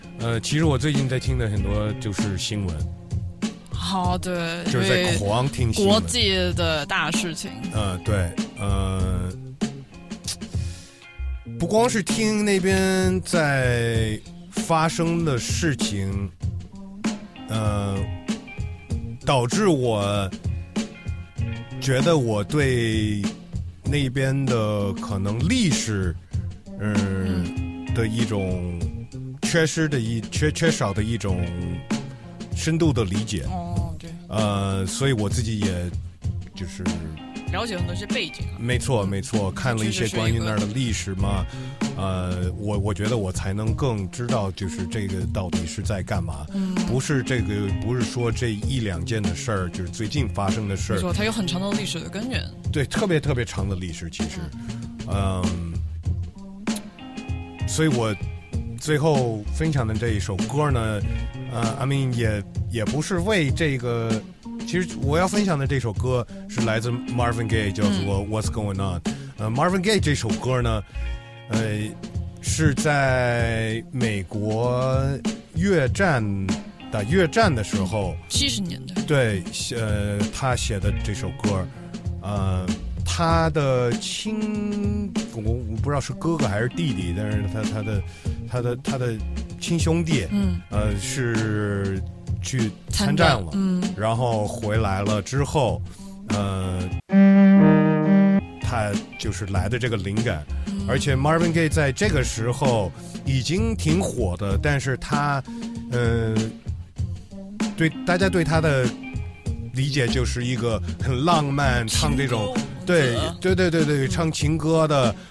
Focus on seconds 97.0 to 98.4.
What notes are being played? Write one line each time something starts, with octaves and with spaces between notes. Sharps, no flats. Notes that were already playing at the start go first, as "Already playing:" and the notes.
G3
D#3
G3